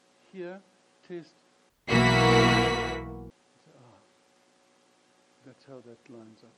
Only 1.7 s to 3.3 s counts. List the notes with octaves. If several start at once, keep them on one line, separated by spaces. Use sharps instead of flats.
B1 E3 A#3 F#4 B6